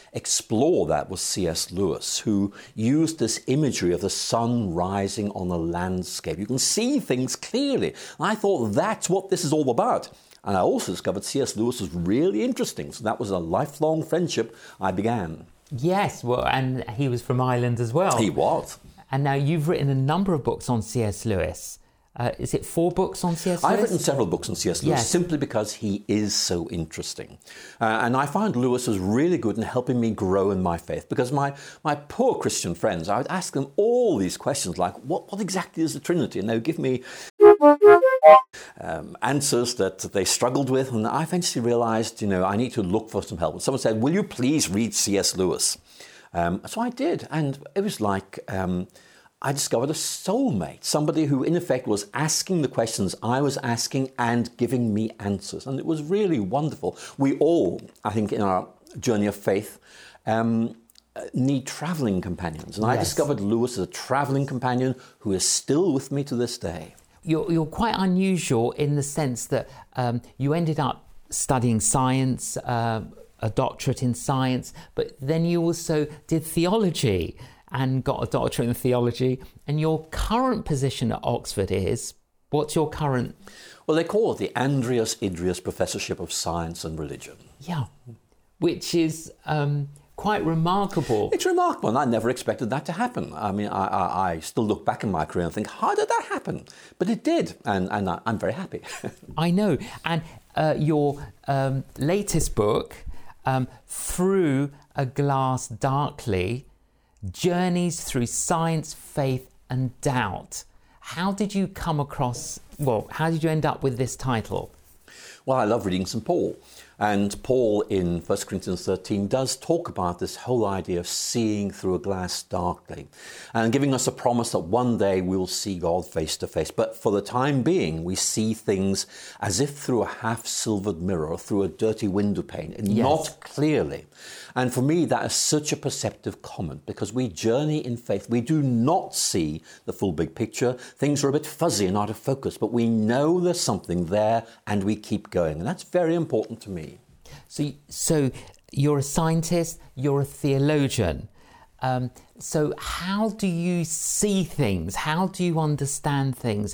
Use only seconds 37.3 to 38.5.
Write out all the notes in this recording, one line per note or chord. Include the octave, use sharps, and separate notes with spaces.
F4 G#4
D4
F4 G#4
C5
D#5 G5 C6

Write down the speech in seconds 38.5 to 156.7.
um, answers that they struggled with. And I eventually realized, you know, I need to look for some help. And someone said, Will you please read C.S. Lewis? Um, so I did. And it was like, um, I discovered a soulmate, somebody who, in effect, was asking the questions I was asking and giving me answers. And it was really wonderful. We all, I think, in our journey of faith, um, need traveling companions. And I discovered Lewis as a traveling companion who is still with me to this day. You're, you're quite unusual in the sense that um, you ended up studying science, uh, a doctorate in science, but then you also did theology and got a doctorate in theology. And your current position at Oxford is what's your current? Well, they call it the Andreas Idreos Professorship of Science and Religion. Yeah, which is um, quite remarkable. It's remarkable, and I never expected that to happen. I mean, I, I, I still look back in my career and think, how did that happen? But it did, and, and I, I'm very happy. I know. And uh, your um, latest book, um, Through a Glass Darkly Journeys Through Science, Faith, and Doubt. How did you come across, well, how did you end up with this title? Well, I love reading St. Paul. And Paul in 1 Corinthians 13 does talk about this whole idea of seeing through a glass darkly and giving us a promise that one day we'll see God face to face. But for the time being, we see things as if through a half silvered mirror, through a dirty window pane, and Yes. not clearly. And for me, that is such a perceptive comment because we journey in faith. We do not see the full big picture. Things are a bit fuzzy and out of focus, but we know there's something there and we keep going. And that's very important to me. So, so you're a scientist, you're a theologian. Um, so, how do you see things? How do you understand things?